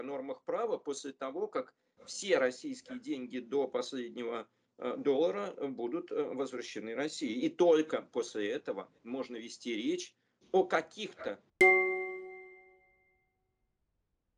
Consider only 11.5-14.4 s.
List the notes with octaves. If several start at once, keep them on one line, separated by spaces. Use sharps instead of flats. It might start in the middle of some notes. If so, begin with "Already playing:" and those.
F#4 C7